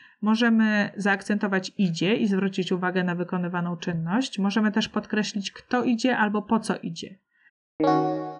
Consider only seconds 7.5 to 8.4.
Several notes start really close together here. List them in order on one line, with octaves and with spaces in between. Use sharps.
D#3 C#4 F#4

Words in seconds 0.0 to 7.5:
możemy zaakcentować idzie i zwrócić uwagę na wykonywaną czynność. Możemy też podkreślić, kto idzie albo po co idzie.